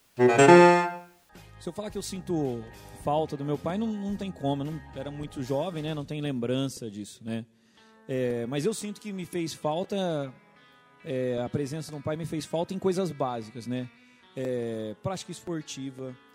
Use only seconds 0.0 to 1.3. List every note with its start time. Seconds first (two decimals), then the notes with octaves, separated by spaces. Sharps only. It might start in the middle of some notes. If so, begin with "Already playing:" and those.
0.19 B2
0.28 A#2
0.38 C#3
0.48 F3